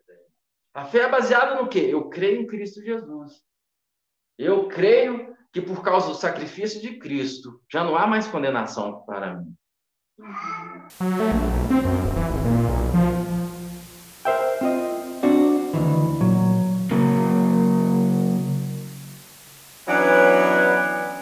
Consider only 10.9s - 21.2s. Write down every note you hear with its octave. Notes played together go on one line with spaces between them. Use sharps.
F#3
A3
A#1
B1
C4
F#2
D1
E3
G#1
A#2
B1
F3
A#4 C5 E5 G5
C4 F4 D#5
C4 D4 F#4 D5
D2 D#3 E3
A#2 F#3
C#3 F#3 A#3
E3 F#3 B3 C#4 D4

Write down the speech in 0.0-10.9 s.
A fé é baseada no quê? Eu creio em Cristo Jesus. Eu creio que por causa do sacrifício de Cristo, já não há mais condenação para mim.